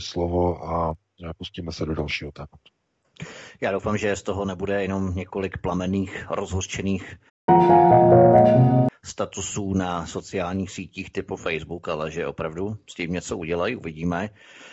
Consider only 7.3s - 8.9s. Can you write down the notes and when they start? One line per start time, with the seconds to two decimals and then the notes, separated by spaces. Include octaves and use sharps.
7.48 F3 F#5 A#5
7.69 F3 F5 G#5
7.90 A#2 D#5 F#5
8.11 A#2 C#5 F5
8.33 G#3 D#5 F#5
8.55 C3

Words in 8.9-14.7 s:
statusů na sociálních sítích typu Facebook, ale že opravdu s tím něco udělají, uvidíme.